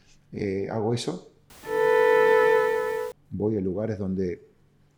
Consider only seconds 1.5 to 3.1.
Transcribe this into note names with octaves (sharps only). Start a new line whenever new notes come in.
A4 B4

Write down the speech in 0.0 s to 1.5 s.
eh, hago eso,